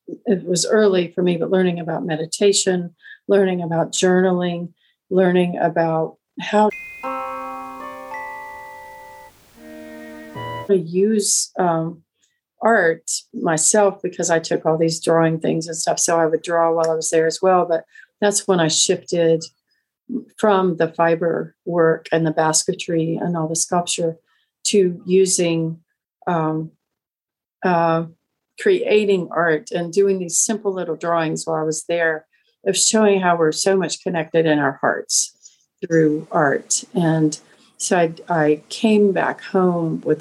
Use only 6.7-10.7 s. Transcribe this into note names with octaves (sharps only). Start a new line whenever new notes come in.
C7 D#7
C4 G4 C#5 A#5
D5 C#6
A5 B6
A#3 D#4
E2 A#2 B5